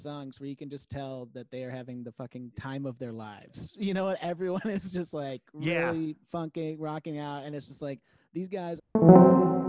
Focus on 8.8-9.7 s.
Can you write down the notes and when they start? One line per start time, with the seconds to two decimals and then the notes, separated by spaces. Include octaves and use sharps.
8.95 A3
9.02 E3
9.09 F#3
9.16 C4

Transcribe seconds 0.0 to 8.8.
songs where you can just tell that they are having the fucking time of their lives. You know what? Everyone is just like Yeah. really funking, rocking out, and it's just like these guys